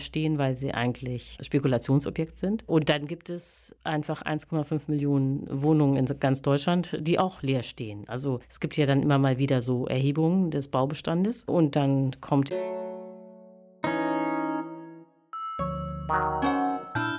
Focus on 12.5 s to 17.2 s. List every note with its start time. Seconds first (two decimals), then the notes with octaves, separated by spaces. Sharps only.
12.51 F#3 A3
13.84 E3 C#4 D#4
15.33 E6
15.59 D2 F3 C#5
16.09 D#3 F#3
16.42 C#4 C5 F#5
16.95 A#2 D4 E4 A5 F6 G6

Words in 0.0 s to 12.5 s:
stehen, weil sie eigentlich Spekulationsobjekt sind. Und dann gibt es einfach 1,5 Millionen Wohnungen in ganz Deutschland, die auch leer stehen. Also es gibt ja dann immer mal wieder so Erhebungen des Baubestandes und dann kommt